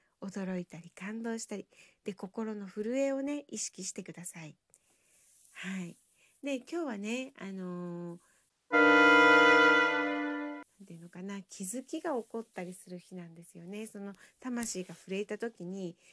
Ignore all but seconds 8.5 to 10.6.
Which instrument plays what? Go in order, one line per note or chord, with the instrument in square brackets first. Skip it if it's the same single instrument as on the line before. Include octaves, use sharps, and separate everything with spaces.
[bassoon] D#3 [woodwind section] D4 [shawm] B4 [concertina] F5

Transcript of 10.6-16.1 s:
て言うのかな気づきが起こったりする日なんですよね。その魂が震えた時に